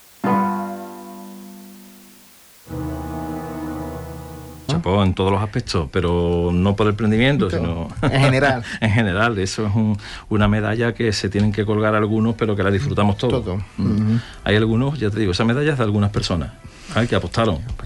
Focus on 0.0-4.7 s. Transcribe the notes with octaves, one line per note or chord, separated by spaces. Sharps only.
G2 B3 F4
D#2 C3 D#3 E3 B3